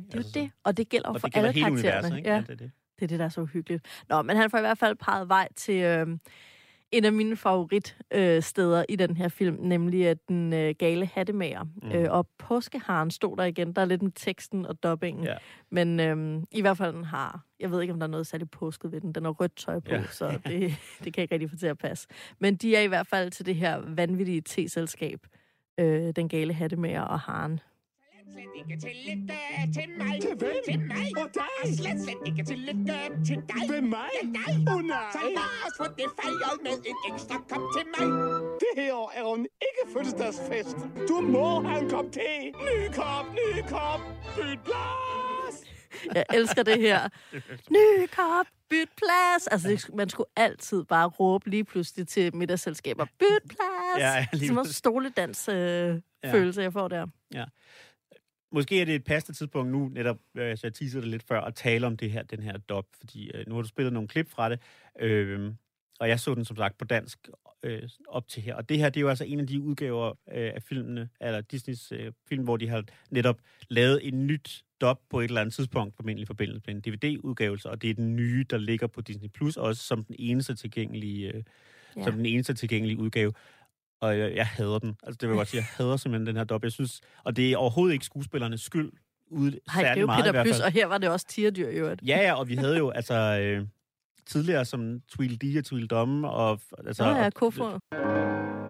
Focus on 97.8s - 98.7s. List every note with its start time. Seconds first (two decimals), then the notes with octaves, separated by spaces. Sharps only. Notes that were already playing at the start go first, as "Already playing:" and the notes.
97.92 D#3
97.98 C#3
98.04 G#2
98.09 B3
98.15 D#3